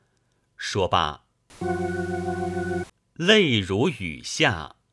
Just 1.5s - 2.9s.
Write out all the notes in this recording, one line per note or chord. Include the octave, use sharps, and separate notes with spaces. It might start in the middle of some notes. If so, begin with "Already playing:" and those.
F#2 F3 F4 F#4 F#5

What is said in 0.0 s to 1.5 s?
说罢，